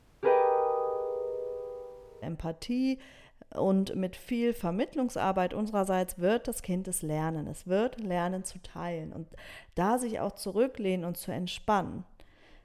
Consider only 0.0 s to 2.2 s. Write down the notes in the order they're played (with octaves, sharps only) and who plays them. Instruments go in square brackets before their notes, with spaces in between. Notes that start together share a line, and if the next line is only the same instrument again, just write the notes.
[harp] G4 G#4 A#4 B4 D#5 G5